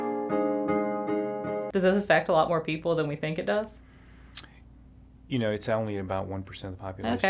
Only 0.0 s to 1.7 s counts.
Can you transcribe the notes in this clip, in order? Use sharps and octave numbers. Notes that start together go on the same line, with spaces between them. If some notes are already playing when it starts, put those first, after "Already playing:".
Already playing: A#3 D4 G#4 C5
G#3 D#4 G#4 C5
G#3 D#4 G#4 C5
G#3 D#4 G#4 C5
G#3 D#4 G#4 C5